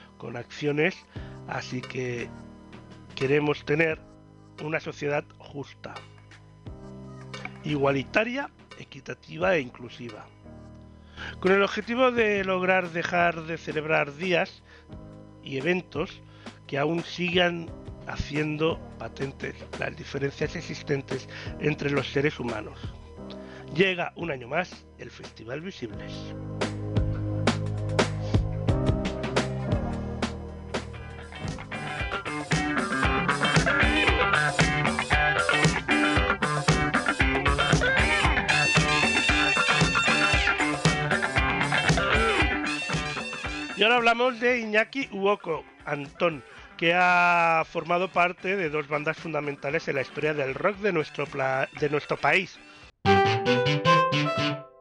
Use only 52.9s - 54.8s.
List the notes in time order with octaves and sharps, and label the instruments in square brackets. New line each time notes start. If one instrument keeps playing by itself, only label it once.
[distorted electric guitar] G2 [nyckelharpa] G4
[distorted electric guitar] A2
[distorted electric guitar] B2 [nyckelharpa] B4
[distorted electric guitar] D3
[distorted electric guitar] E3 [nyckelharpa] C5
[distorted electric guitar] D3
[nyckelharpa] E5
[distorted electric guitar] D3